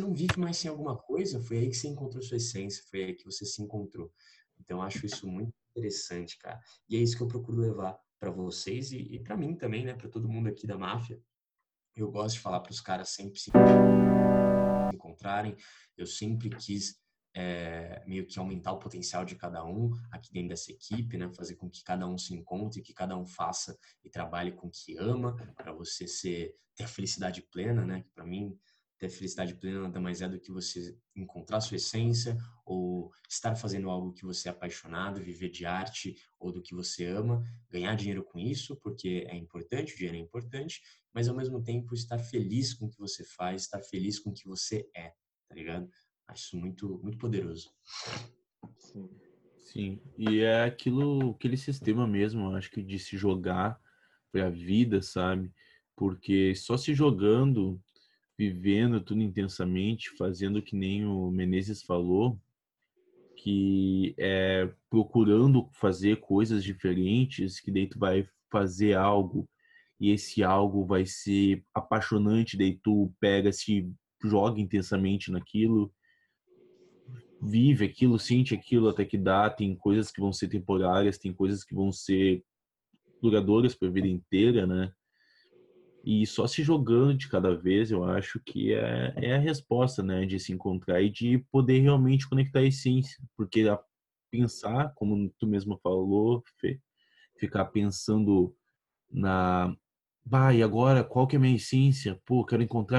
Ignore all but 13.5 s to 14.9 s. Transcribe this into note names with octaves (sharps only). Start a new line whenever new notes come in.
B2 G3 B3 D4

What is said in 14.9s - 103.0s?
encontrarem. Eu sempre quis é, meio que aumentar o potencial de cada um aqui dentro dessa equipe, né? Fazer com que cada um se encontre, que cada um faça e trabalhe com o que ama, para você ser ter a felicidade plena, né? Para mim ter felicidade plena nada mais é do que você encontrar sua essência ou estar fazendo algo que você é apaixonado, viver de arte ou do que você ama, ganhar dinheiro com isso, porque é importante, o dinheiro é importante, mas ao mesmo tempo estar feliz com o que você faz, estar feliz com o que você é, tá ligado? Acho isso muito, muito poderoso. Sim. Sim, e é aquilo, aquele sistema mesmo, acho que de se jogar para a vida, sabe? Porque só se jogando vivendo tudo intensamente, fazendo que nem o Menezes falou, que é procurando fazer coisas diferentes, que daí tu vai fazer algo e esse algo vai ser apaixonante, daí tu pega, se joga intensamente naquilo, vive aquilo, sente aquilo até que dá, tem coisas que vão ser temporárias, tem coisas que vão ser duradouras para a vida inteira, né? E só se jogando de cada vez, eu acho que é, é a resposta, né? De se encontrar e de poder realmente conectar a essência. Porque a pensar, como tu mesmo falou, Fê, ficar pensando na. Bah, e agora qual que é a minha essência? Pô, quero encontrar